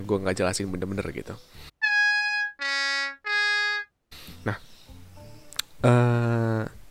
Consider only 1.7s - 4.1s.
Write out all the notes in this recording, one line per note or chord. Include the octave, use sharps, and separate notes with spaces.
G#5
C#4
G#4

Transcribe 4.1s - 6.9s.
Nah uh,